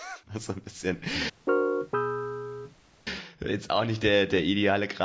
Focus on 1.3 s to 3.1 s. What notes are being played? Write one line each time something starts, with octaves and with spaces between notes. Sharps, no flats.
D4 F#4 A#4 C5 C#6 F6
B2 G#4 B5 D#6 E6 G6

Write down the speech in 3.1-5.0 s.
jetzt auch nicht der, der ideale